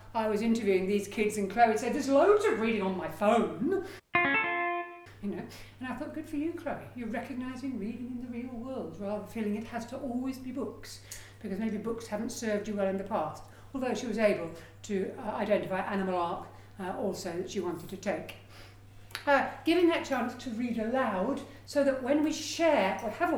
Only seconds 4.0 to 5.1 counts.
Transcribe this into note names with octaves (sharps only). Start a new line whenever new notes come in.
F4
C#4
A4
F4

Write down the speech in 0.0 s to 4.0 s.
I was interviewing these kids, and Chloe said, There's loads of reading on my phone,